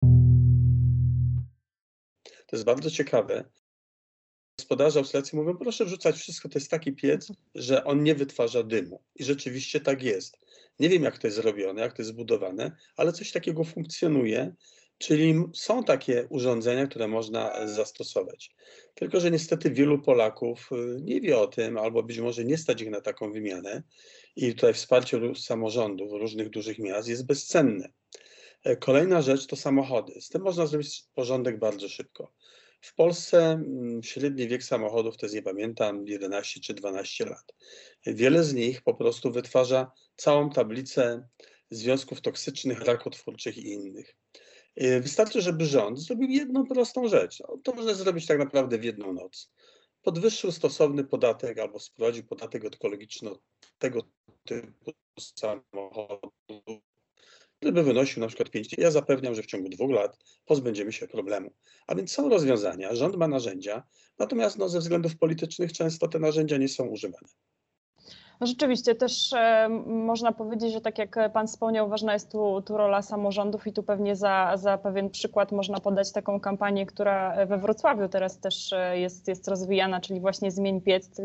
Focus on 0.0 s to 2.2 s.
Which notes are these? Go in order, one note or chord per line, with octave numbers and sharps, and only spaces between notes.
E2 B2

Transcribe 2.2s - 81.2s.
To jest bardzo ciekawe. Gospodarze Austriacy mówią, proszę wrzucać wszystko, to jest taki piec, że on nie wytwarza dymu. I rzeczywiście tak jest. Nie wiem, jak to jest zrobione, jak to jest zbudowane, ale coś takiego funkcjonuje Czyli są takie urządzenia, które można zastosować. Tylko, że niestety wielu Polaków y, nie wie o tym, albo być może nie stać ich na taką wymianę. I tutaj wsparcie samorządów różnych dużych miast jest bezcenne. E, kolejna rzecz to samochody. Z tym można zrobić porządek bardzo szybko. W Polsce średni wiek samochodów to jest, nie pamiętam, 11 czy 12 lat. Wiele z nich po prostu wytwarza całą tablicę związków toksycznych, rakotwórczych i innych. Y, wystarczy, żeby rząd zrobił jedną prostą rzecz. No, to można zrobić tak naprawdę w jedną noc. Podwyższył stosowny podatek albo wprowadził podatek ekologiczny od tego typu samochodu, gdyby wynosił na przykład 5, ja zapewniam, że w ciągu dwóch lat pozbędziemy się problemu. A więc są rozwiązania, rząd ma narzędzia, natomiast no, ze względów politycznych często te narzędzia nie są używane. No rzeczywiście też e, można powiedzieć, że tak jak Pan wspomniał, ważna jest tu, tu rola samorządów i tu pewnie za, za pewien przykład można podać taką kampanię, która we Wrocławiu teraz też e, jest, jest rozwijana, czyli właśnie Zmień Piec,